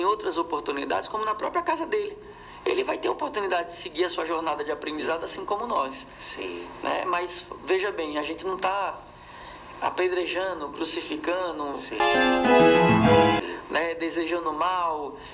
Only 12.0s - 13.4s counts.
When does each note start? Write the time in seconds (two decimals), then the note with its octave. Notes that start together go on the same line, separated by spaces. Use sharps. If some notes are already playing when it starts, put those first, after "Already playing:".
Already playing: F4 G#4 D5 A5
12.14 C4
12.44 B3 G#4 B4 E5 G#5
12.59 E3
12.74 F3
12.89 A2
13.04 G#2 E4 B4 F5 G#5